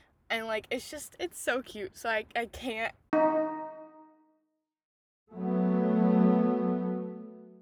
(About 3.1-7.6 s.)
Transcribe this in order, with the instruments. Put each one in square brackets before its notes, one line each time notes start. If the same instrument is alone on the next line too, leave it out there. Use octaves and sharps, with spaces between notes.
[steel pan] D#4
[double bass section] F#3 A3 B3